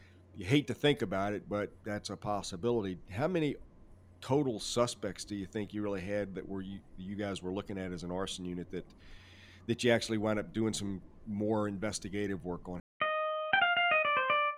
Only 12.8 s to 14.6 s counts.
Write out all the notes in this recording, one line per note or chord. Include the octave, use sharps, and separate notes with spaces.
D#5
G5
F5
F5
D#5
D5
C5
D5